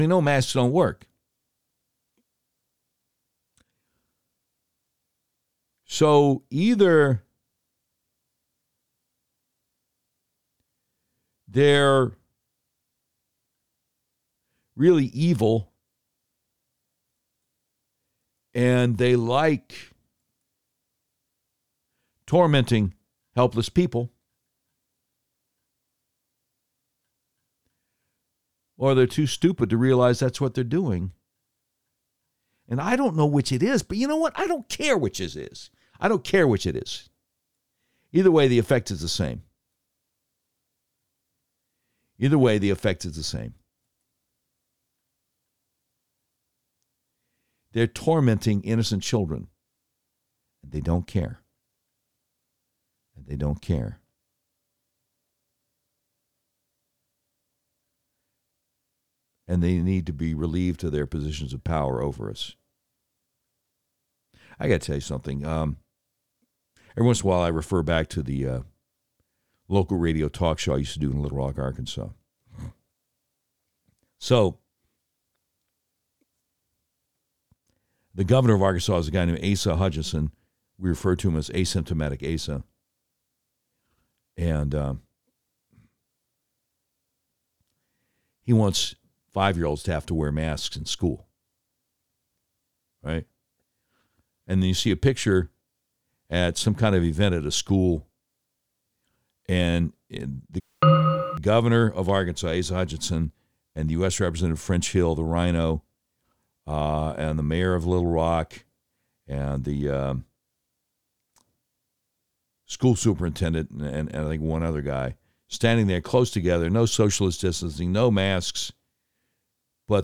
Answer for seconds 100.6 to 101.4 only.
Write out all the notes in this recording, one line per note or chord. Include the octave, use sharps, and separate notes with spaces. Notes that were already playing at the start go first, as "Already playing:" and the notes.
D#3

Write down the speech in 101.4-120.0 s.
governor of Arkansas, Asa Hutchinson, and the U.S. Representative French Hill, the RINO, uh, and the mayor of Little Rock, and the um, school superintendent, and, and, and I think one other guy, standing there close together, no socialist distancing, no masks, but